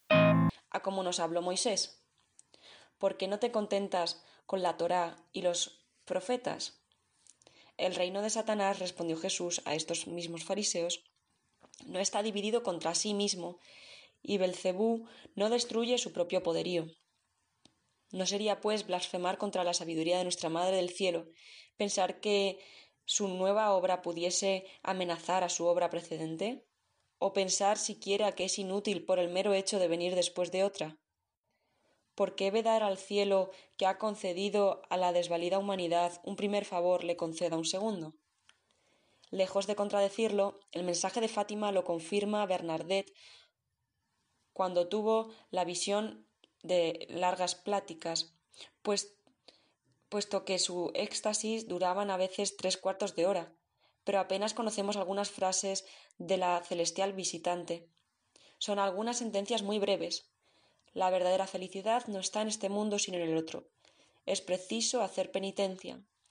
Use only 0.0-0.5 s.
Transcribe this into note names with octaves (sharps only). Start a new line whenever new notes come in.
A2 E3 A3 C4 D#5